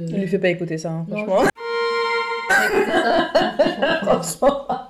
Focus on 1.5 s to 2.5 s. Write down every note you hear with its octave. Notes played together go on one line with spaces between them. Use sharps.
A#4 C6